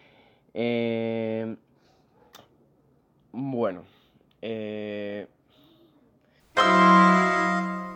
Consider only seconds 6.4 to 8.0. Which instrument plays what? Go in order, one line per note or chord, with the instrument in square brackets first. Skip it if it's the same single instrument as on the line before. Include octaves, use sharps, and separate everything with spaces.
[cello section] F#3 E4 [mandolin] C5 C6 E6 [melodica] D#5 F5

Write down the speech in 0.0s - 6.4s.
Eh, bueno. Eh,